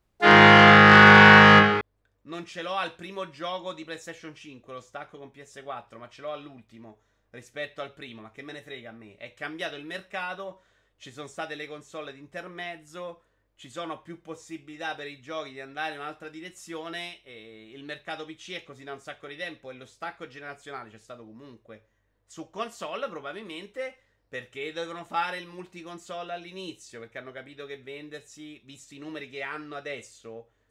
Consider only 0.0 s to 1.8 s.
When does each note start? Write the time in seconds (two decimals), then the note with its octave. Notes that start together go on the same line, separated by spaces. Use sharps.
0.22 G#2 D#3 G#3 F4
0.90 F#4